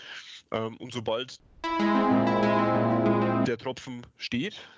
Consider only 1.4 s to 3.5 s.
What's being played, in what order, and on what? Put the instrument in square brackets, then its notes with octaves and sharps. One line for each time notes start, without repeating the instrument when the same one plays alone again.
[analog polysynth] E4
G#3
C4
A#2
E4
G#3
C4
A#2
E4
G#3
C4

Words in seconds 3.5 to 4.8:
der Tropfen steht,